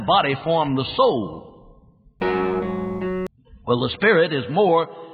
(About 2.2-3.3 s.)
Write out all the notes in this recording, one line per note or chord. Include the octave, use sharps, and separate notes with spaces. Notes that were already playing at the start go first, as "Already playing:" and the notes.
G#2 F#3 F#4 A#4
G#2 F#3
F#3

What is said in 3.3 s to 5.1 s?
Well, the Spirit is more